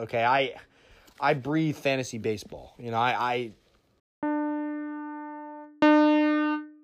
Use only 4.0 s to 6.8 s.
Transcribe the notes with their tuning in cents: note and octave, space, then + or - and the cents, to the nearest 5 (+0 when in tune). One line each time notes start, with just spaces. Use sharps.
D4 +25
D4 +45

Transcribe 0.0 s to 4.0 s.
Okay, I I breathe fantasy baseball. You know, I, I